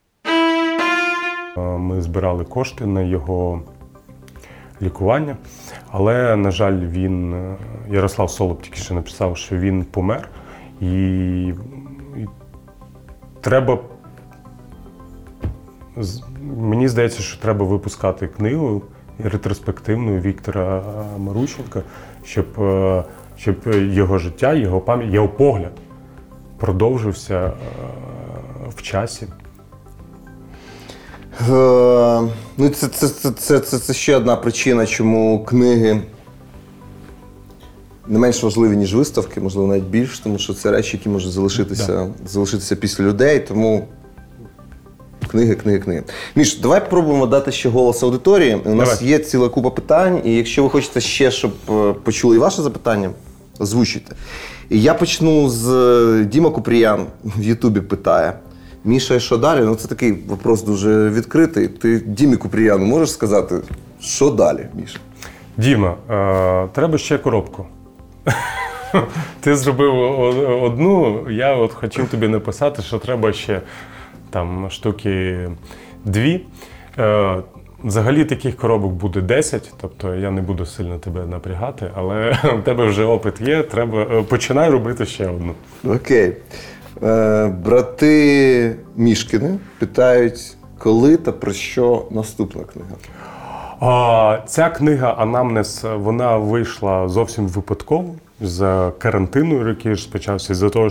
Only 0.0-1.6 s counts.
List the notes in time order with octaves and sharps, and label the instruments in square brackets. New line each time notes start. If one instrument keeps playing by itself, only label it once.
[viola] E4
F4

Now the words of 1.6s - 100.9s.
Ми збирали кошти на його лікування. Але, на жаль, він е, Ярослав Солоб тільки що написав, що він помер. І, і треба. Мені здається, що треба випускати книгу ретроспективну Віктора Марущенка, щоб, е, щоб його життя, його пам'ять, його погляд продовжився е, в часі. Е, ну, це, це, це, це, це, це ще одна причина, чому книги не менш важливі, ніж виставки, можливо, навіть більш, тому що це речі, які можуть залишитися, залишитися після людей. Тому книги, книги, книги. Міш, давай пробуємо дати ще голос аудиторії. У нас Давай. є ціла купа питань, і якщо ви хочете ще, щоб е, почули і ваше запитання, озвучуйте. І я почну з е, Діма Купріян в Ютубі питає. Міша, і що далі? Ну це такий вопрос дуже відкритий. Ти Дімі Купріяну можеш сказати, що далі, Міша? Діма, е, треба ще коробку. Ти зробив одну, я от хотів тобі написати, що треба ще там штуки дві. Е, Взагалі таких коробок буде 10, тобто я не буду сильно тебе напрягати, але у тебе вже опит є, треба е, починай робити ще одну. Окей. Е, брати Мішкіни питають, коли та про що наступна книга. А, ця книга Анамнез вона вийшла зовсім випадково з карантину, який ж почався, з-за того,